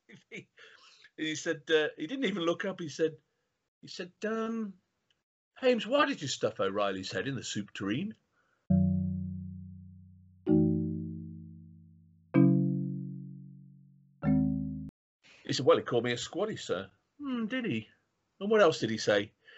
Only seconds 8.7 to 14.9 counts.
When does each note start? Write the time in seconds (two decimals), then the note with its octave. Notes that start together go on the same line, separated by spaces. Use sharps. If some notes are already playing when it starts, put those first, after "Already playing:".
Already playing: F#2 D#3 F#3
10.47 F#2 E3 A3 D#4 F#4
12.34 C#3 F#3 C#4 E4
14.22 D#2 D#3 G#3 C4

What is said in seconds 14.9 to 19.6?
He said, Well, he called me a squaddy, sir. Hmm, did he? And what else did he say?